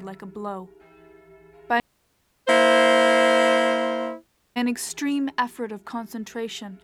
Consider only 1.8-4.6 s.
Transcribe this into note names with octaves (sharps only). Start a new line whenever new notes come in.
A#3 E4 C5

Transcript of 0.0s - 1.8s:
like a blow. By